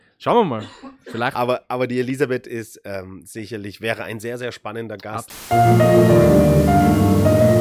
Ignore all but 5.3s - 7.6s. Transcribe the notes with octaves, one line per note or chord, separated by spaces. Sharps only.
A#2 F5
F3 A3
A#2 D#5
F3 A3
D#2 D5
D3 G3
D#2
D3
G3
G2 F5
D#3 A3
G2
D#3 A3
A#2 D#5
F3 A3 D#5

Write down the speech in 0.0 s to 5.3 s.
schauen wir mal. Vielleicht. Aber, aber die Elisabeth ist ähm, sicherlich, wäre ein sehr, sehr spannender Gast.